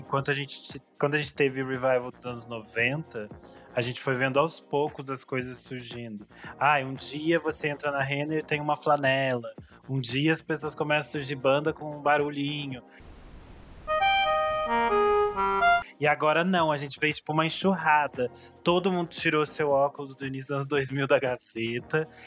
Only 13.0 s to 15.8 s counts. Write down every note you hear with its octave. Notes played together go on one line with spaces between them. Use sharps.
D#5
G5
D#5
A#3
G#4
G3
F5